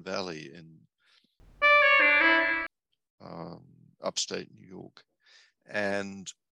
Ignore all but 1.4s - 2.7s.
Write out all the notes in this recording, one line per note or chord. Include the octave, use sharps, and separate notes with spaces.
D5
C#5
D4
E4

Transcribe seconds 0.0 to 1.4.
Valley in